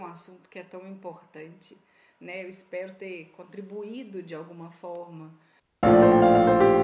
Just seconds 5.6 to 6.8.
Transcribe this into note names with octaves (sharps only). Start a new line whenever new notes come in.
A#1 A2 F3 F5
D5
C5
G5
F5
F5
C5
G4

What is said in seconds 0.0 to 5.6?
assunto que é tão importante né? Eu espero ter contribuído de alguma forma